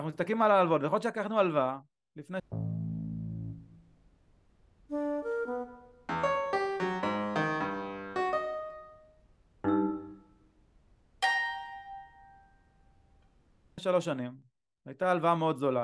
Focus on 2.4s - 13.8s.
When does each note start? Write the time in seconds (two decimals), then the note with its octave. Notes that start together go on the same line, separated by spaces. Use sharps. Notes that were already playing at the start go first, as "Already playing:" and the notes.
2.52 A1
4.90 D4
5.24 A#4
5.47 B3
6.09 E2
6.23 C#5
6.53 G4
6.80 F#3
7.03 G#2
7.36 D#3
7.60 G2
8.16 F#4
8.33 D#5
9.64 G2 D#4 E6
11.22 G5 A#5